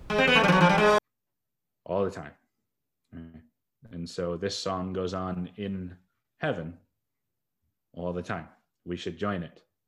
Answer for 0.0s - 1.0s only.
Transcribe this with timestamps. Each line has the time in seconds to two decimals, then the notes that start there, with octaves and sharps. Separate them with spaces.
0.10 G#3
0.18 C4
0.27 B3
0.35 A3
0.44 G3
0.48 F3
0.52 F#3
0.61 F3
0.69 G3
0.78 G#3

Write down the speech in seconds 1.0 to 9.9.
all the time. And so this song goes on in heaven all the time. We should join it